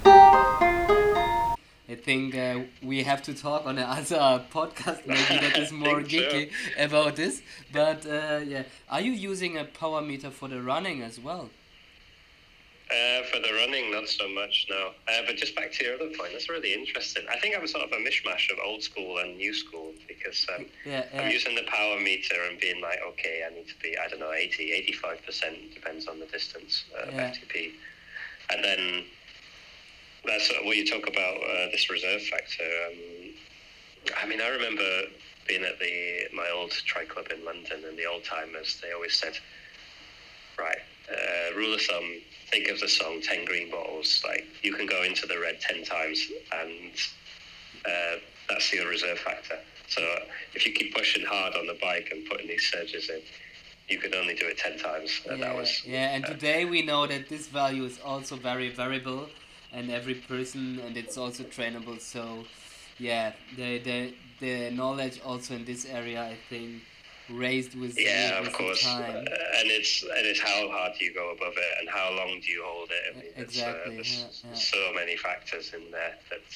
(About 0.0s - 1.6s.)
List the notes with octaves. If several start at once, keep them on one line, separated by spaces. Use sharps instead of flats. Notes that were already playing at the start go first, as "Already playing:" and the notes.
G4 A#5
C5 D#5
F4
G#4 D#5
F4 A#5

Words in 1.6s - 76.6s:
I think uh, we have to talk on another podcast maybe that is more think so. geeky about this. But uh, yeah, are you using a power meter for the running as well? Uh, for the running, not so much, no. Uh, but just back to your other point, that's really interesting. I think I'm sort of a mishmash of old school and new school because um, Yeah, I'm using the power meter and being like, okay, I need to be, I don't know, 80, 85%, depends on the distance uh, of FTP. And then that's sort of what you talk about, uh, this reserve factor. Um, I mean, I remember being at the my old tri club in London and the old timers, they always said, right, uh, rule of thumb, think of the song 10 green bottles. Like, you can go into the red 10 times and uh, that's your reserve factor. So if you keep pushing hard on the bike and putting these surges in, you can only do it 10 times. And yeah, that was, yeah, and uh, today we know that this value is also very variable, and every person, and it's also trainable. So, yeah, the the the knowledge also in this area, I think, raised with Yeah, with of course, Uh, time. and it's and it's how hard do you go above it, and how long do you hold it? I mean, Exactly, Uh, there's yeah, yeah. so many factors in there that